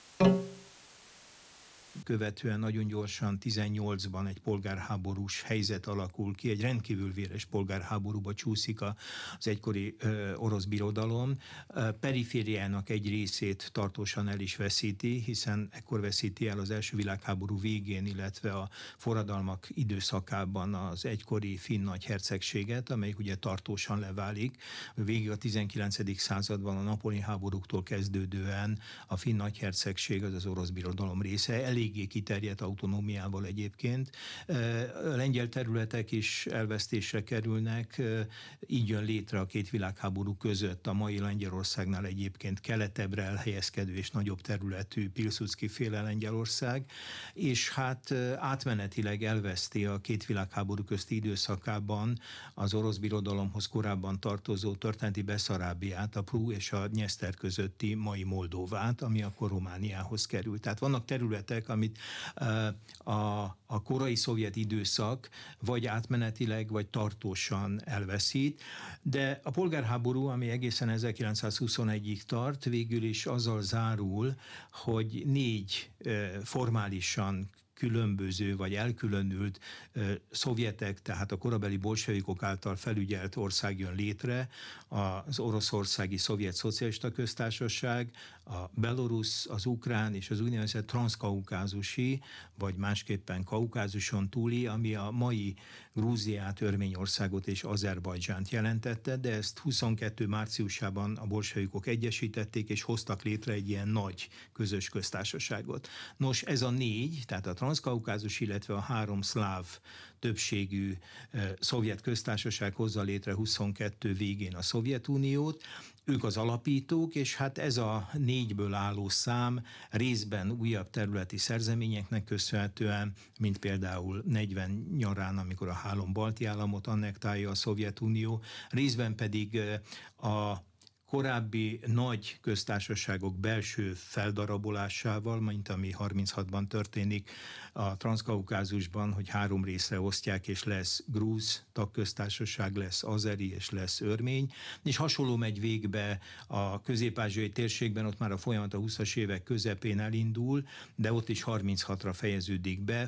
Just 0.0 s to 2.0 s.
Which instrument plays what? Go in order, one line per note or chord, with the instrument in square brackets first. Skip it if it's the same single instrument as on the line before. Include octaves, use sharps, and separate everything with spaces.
[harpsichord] C3 F#3